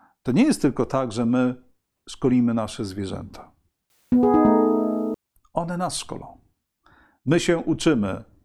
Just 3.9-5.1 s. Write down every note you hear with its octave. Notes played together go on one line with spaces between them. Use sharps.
B3
G#4
D#4
A3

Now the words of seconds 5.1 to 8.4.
One nas szkolą. My się uczymy